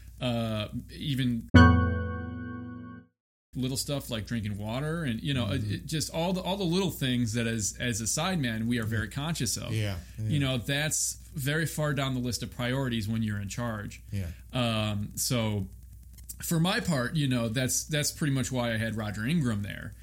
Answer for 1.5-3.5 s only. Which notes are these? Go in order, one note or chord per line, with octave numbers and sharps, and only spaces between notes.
F2 A2 B3 C#6 F#6 G6